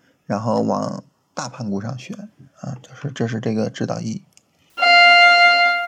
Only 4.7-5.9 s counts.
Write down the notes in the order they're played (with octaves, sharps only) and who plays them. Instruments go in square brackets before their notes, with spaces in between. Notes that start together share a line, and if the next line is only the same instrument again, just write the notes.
[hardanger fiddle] F5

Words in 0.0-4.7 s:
然后往大盘股上选啊，就是这是这个指导意义。